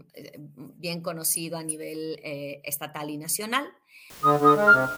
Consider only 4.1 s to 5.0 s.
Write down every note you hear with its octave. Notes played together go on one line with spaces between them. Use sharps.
D3 D#6
D3 D#6
G#3
F6
C3